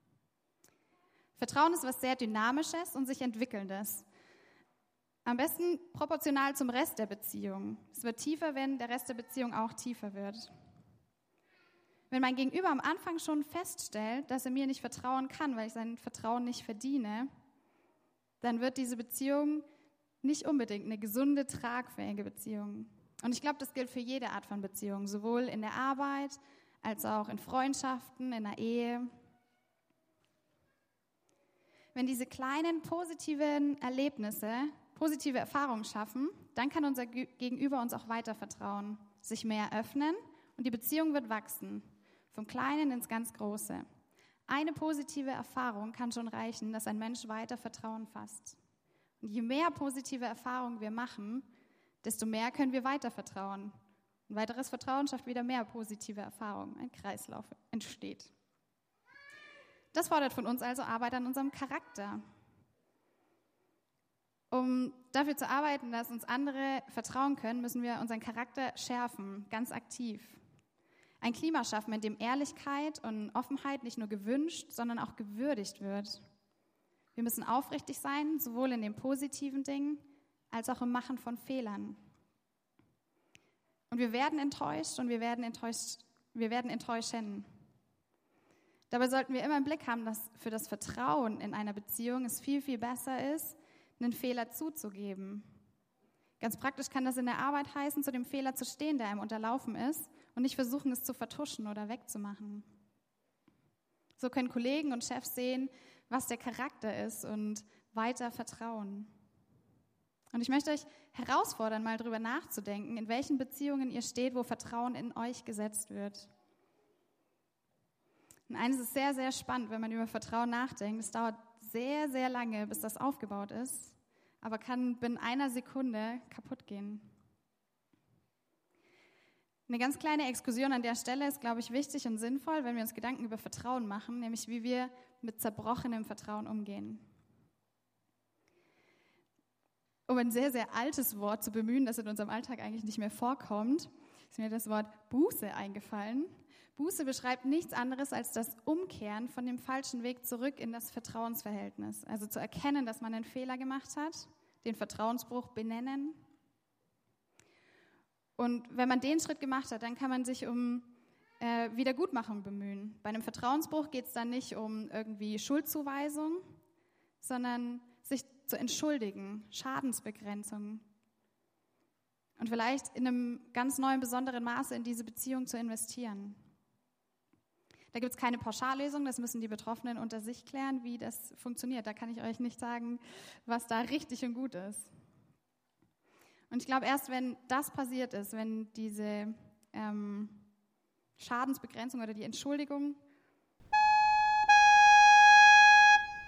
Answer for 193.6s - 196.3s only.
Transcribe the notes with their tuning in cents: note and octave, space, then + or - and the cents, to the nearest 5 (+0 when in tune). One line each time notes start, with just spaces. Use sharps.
G#5 +35
G#5 +0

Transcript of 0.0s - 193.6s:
Vertrauen ist was sehr Dynamisches und sich Entwickelndes. Am besten proportional zum Rest der Beziehung. Es wird tiefer, wenn der Rest der Beziehung auch tiefer wird. Wenn mein Gegenüber am Anfang schon feststellt, dass er mir nicht vertrauen kann, weil ich sein Vertrauen nicht verdiene, dann wird diese Beziehung nicht unbedingt eine gesunde, tragfähige Beziehung. Und ich glaube, das gilt für jede Art von Beziehung, sowohl in der Arbeit als auch in Freundschaften, in der Ehe. Wenn diese kleinen positiven Erlebnisse positive Erfahrungen schaffen, dann kann unser Gegenüber uns auch weiter vertrauen, sich mehr öffnen und die Beziehung wird wachsen, vom Kleinen ins ganz Große. Eine positive Erfahrung kann schon reichen, dass ein Mensch weiter Vertrauen fasst. Und je mehr positive Erfahrungen wir machen, desto mehr können wir weiter vertrauen. Ein weiteres Vertrauen schafft wieder mehr positive Erfahrungen. Ein Kreislauf entsteht. Das fordert von uns also Arbeit an unserem Charakter. Um dafür zu arbeiten, dass uns andere vertrauen können, müssen wir unseren Charakter schärfen, ganz aktiv. Ein Klima schaffen, in dem Ehrlichkeit und Offenheit nicht nur gewünscht, sondern auch gewürdigt wird. Wir müssen aufrichtig sein, sowohl in den positiven Dingen als auch im Machen von Fehlern. Und wir werden enttäuscht und wir werden enttäuscht, wir werden enttäuschen. Dabei sollten wir immer im Blick haben, dass für das Vertrauen in einer Beziehung es viel, viel besser ist, einen Fehler zuzugeben. Ganz praktisch kann das in der Arbeit heißen, zu dem Fehler zu stehen, der einem unterlaufen ist und nicht versuchen, es zu vertuschen oder wegzumachen. So können Kollegen und Chefs sehen, was der Charakter ist und weiter vertrauen. Und ich möchte euch herausfordern, mal drüber nachzudenken, in welchen Beziehungen ihr steht, wo Vertrauen in euch gesetzt wird. Und eines ist sehr, sehr spannend, wenn man über Vertrauen nachdenkt. Es dauert sehr, sehr lange, bis das aufgebaut ist, aber kann binnen einer Sekunde kaputt gehen. Eine ganz kleine Exkursion an der Stelle ist, glaube ich, wichtig und sinnvoll, wenn wir uns Gedanken über Vertrauen machen, nämlich wie wir mit zerbrochenem Vertrauen umgehen. Um ein sehr, sehr altes Wort zu bemühen, das in unserem Alltag eigentlich nicht mehr vorkommt, ist mir das Wort Buße eingefallen. Buße beschreibt nichts anderes als das Umkehren von dem falschen Weg zurück in das Vertrauensverhältnis. Also zu erkennen, dass man einen Fehler gemacht hat, den Vertrauensbruch benennen und wenn man den Schritt gemacht hat, dann kann man sich um äh, Wiedergutmachung bemühen. Bei einem Vertrauensbruch geht es dann nicht um irgendwie Schuldzuweisung, sondern sich zu entschuldigen, Schadensbegrenzung. Und vielleicht in einem ganz neuen, besonderen Maße in diese Beziehung zu investieren. Da gibt es keine Pauschallösung, das müssen die Betroffenen unter sich klären, wie das funktioniert. Da kann ich euch nicht sagen, was da richtig und gut ist. Und ich glaube, erst wenn das passiert ist, wenn diese ähm, Schadensbegrenzung oder die Entschuldigung